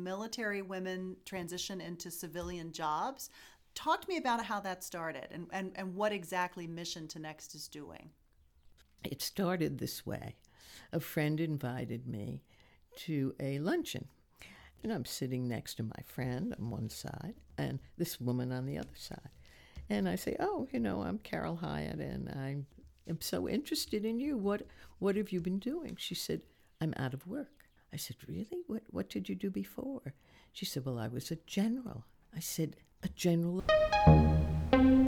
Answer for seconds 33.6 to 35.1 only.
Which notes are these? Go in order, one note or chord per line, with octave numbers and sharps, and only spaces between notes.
D#5
G#5
D#2
C4